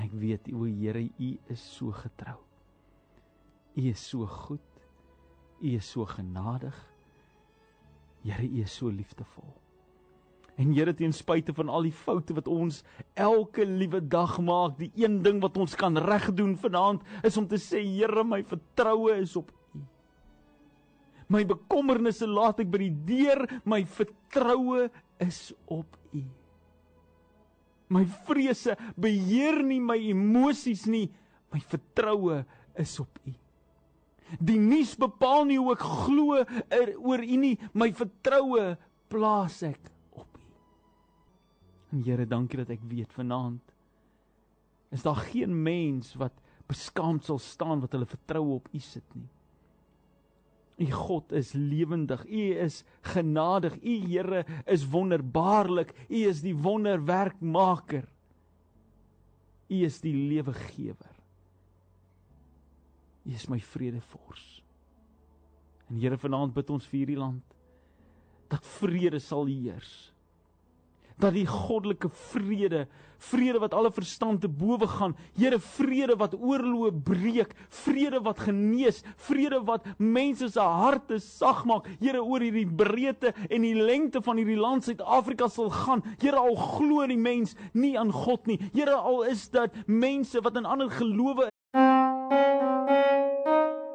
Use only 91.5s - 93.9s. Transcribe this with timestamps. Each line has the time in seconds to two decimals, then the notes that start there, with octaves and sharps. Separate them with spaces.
91.75 C4
92.31 C#4
92.60 C4
92.88 C#4
93.46 D#4